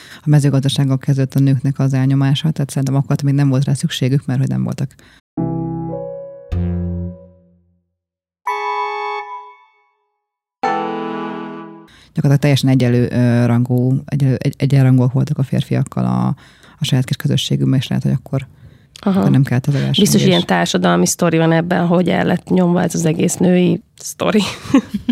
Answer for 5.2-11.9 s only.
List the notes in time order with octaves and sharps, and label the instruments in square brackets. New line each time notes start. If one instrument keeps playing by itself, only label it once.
[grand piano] C2 E3
B4 C#5
[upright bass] F2
[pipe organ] G#4 A5 C#6 [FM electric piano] B5
[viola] E3 G#3 [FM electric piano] B3 A4 [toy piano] G5